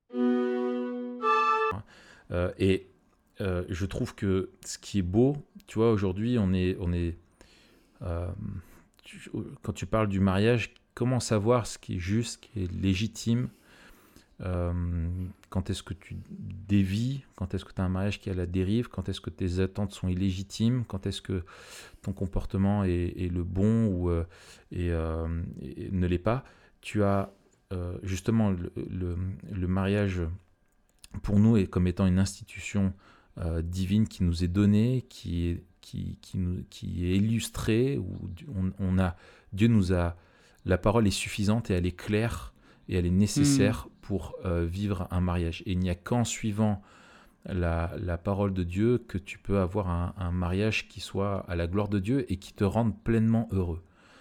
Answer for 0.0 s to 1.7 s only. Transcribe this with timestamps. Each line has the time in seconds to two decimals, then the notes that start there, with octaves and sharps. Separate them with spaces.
0.13 B3 F#4
1.20 A4 A5 D6 E6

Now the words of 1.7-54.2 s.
hein. Euh, et je trouve que ce qui est beau, tu vois, aujourd'hui, on est, on est, tu- quand tu parles du mariage, comment savoir ce qui est juste, ce qui est légitime Quand est-ce que tu dévis? Quand est-ce que tu as un mariage qui est à la dérive? Quand est-ce que tes attentes sont illégitimes? Quand est-ce que ton comportement est, le bon ou euh, euh, ne l'est pas? Tu as euh, justement le, mariage pour nous comme étant une institution euh, divine qui nous est donnée, qui est, illustrée, où on, a, Dieu nous a, la parole est suffisante et elle est claire et elle est nécessaire pour euh, vivre un mariage. Et il n'y a qu'en suivant la, parole de Dieu que tu peux avoir un, mariage qui soit à la gloire de Dieu et qui te rende pleinement heureux.